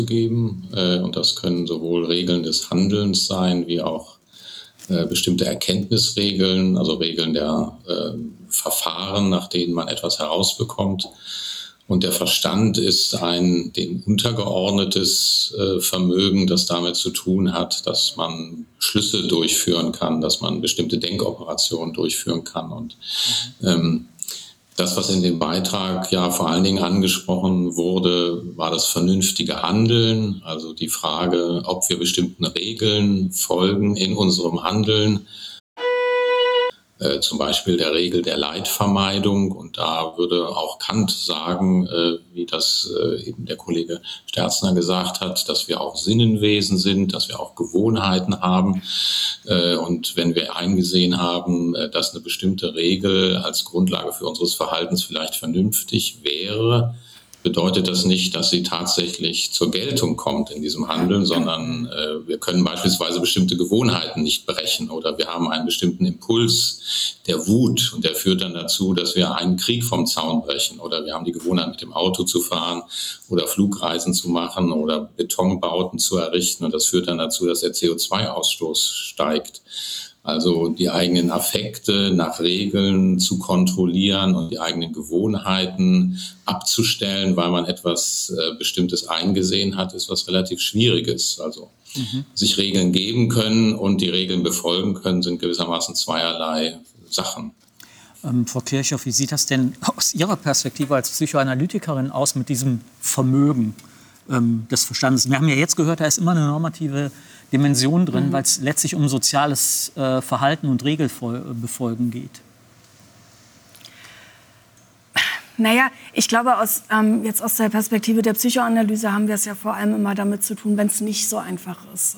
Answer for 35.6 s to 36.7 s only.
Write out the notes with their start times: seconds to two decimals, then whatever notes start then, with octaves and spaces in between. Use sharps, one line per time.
35.79 B4